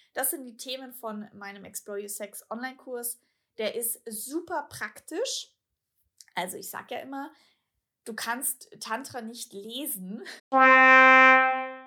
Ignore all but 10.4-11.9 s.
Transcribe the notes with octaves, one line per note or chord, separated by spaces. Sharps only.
C4